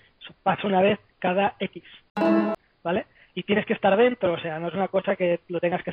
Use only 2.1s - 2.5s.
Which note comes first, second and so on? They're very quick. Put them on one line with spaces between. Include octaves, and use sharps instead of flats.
G#3 E4 A3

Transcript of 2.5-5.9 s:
¿vale? Y tienes que estar dentro, o sea, no es una cosa que lo tengas que